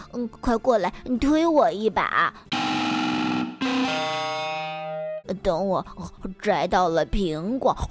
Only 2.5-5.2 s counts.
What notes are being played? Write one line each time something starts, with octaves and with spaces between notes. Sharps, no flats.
B3 D#4 G5 G#5
C4 B4
D#5 G5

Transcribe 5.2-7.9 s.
等我摘到了苹果，